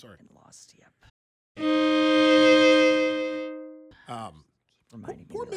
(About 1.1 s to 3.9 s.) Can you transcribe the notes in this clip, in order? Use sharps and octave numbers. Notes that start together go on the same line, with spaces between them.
D#4 C5